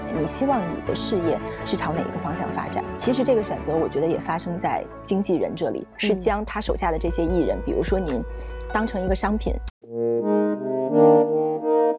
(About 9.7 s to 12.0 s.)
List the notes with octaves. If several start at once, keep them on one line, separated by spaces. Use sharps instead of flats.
A#2
G#3 D#4
C3
D#3 A#3 D4
D#3
A#3 D#4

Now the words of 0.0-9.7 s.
你希望你的事业是朝哪一个方向发展？其实这个选择，我觉得也发生在经纪人这里，是将他手下的这些艺人，比如说您，当成一个商品